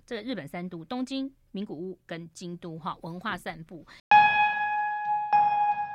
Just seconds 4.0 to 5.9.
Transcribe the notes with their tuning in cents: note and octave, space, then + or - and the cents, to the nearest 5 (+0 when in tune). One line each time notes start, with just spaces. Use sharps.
G#5 +15
G#5 +0